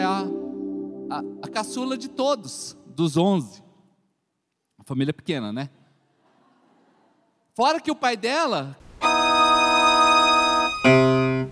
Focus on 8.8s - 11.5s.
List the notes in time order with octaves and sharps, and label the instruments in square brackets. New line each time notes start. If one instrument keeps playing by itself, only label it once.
[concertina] B3 D#4 E4 [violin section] D#6
[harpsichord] C3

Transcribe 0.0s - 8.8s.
a, a, a caçula de todos, dos onze. A família pequena, né? Fora que o pai dela